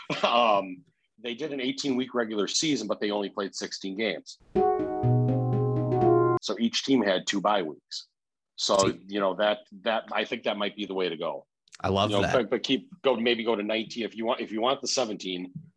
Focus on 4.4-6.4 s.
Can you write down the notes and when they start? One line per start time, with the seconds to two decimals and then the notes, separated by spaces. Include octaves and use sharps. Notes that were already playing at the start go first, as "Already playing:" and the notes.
4.55 G#3 F#4
4.79 D#4
5.03 B2
5.28 C4
5.53 G#3
5.76 D#4
5.92 F#4
6.01 G#3 F4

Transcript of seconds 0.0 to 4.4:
um, they did an 18 week regular season, but they only played 16 games.